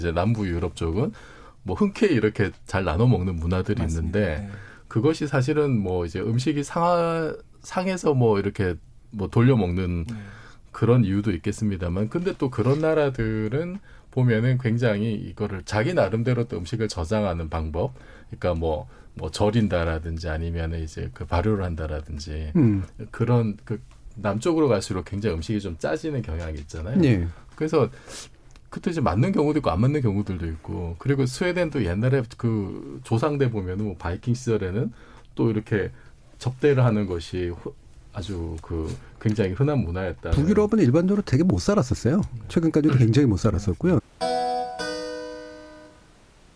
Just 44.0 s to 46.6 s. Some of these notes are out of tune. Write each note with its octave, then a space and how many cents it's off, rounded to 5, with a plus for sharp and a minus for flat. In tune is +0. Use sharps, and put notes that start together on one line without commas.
B3 +0 E4 +0
D#4 -25 B4 +0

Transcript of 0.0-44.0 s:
이제 남부 유럽 쪽은 뭐 흔쾌히 이렇게 잘 나눠 먹는 문화들이 맞습니다. 있는데 네. 그것이 사실은 뭐 이제 음식이 상하 상해서 뭐 이렇게 뭐 돌려 먹는 네. 그런 이유도 있겠습니다만 근데 또 그런 나라들은 보면은 굉장히 이거를 자기 나름대로 또 음식을 저장하는 방법 그러니까 뭐뭐 뭐 절인다라든지 아니면은 이제 그 발효를 한다라든지 음. 그런 그 남쪽으로 갈수록 굉장히 음식이 좀 짜지는 경향이 있잖아요. 네. 그래서 그때 이제 맞는 경우도 있고 안 맞는 경우들도 있고 그리고 스웨덴도 옛날에 그 조상대 보면은 뭐 바이킹 시절에는 또 이렇게 접대를 하는 것이 아주 그 굉장히 흔한 문화였다. 북유럽은 일반적으로 되게 못 살았었어요. 최근까지도 굉장히 못 살았었고요.